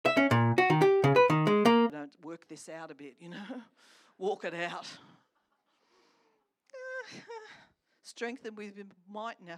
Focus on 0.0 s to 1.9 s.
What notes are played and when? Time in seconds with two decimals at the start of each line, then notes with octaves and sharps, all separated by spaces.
0.06 E5
0.17 C#4
0.31 A#2
0.58 F#4
0.70 D#3
0.82 G4
1.04 C#3
1.16 B4
1.30 D#3
1.47 G#3
1.65 A#3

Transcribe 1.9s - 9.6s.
don't work this out a bit, you know, walk it out. Strengthen with might in our